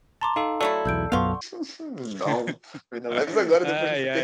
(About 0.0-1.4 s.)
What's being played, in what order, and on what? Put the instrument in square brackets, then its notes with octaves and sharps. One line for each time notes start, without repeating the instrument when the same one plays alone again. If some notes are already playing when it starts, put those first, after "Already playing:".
[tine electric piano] A5 [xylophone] A#5 C6 D6
[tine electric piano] D#4 A4 [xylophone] F5
[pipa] F#3 A3 E4 [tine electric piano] A4 [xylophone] D5
[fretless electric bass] B1 E2 [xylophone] E6 G6 D7
[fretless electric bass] B1 F#2 B3 [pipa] F3 F5 [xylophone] F#5 C6 C#6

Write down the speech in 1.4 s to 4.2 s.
Não, ainda mais agora, depois ai, de ai.